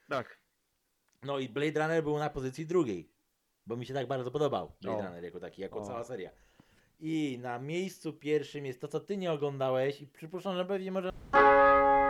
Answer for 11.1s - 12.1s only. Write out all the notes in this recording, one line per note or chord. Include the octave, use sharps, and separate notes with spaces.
C#4 G#4 B4